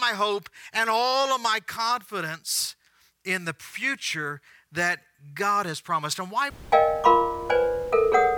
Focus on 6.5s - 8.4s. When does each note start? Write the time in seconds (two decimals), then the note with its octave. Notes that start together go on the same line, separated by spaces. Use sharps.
6.72 A#4 D5 D#5 F5 G5 G#5
7.04 F4 A#4 F5 B5 C6 D6
7.50 B4 C5 D5 G#5
7.92 A4 A#4 E5
8.12 G#4 A#4 C#5 F#5 D#6